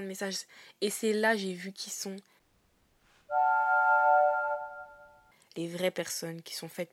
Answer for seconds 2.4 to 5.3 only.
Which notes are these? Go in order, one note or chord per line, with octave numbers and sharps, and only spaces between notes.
D5 F#5 A5 F6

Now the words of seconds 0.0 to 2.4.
de messages. Et c'est là j'ai vu qui sont